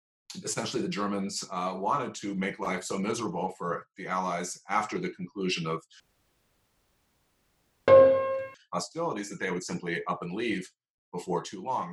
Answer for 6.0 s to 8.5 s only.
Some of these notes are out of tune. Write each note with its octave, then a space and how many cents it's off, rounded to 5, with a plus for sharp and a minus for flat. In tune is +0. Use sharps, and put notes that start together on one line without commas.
C5 +35